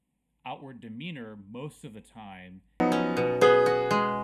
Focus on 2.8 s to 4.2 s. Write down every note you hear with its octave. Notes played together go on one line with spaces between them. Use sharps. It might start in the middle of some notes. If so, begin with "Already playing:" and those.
Already playing: F3 F#3 B3 D#4
C#4
B2
B3 G#4 B4
F#4
G#3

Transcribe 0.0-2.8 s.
outward demeanor most of the time